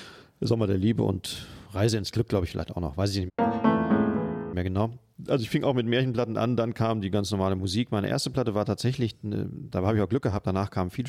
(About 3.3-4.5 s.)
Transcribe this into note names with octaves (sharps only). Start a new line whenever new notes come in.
A2 A#3
E3 A3
A2 G#3
E3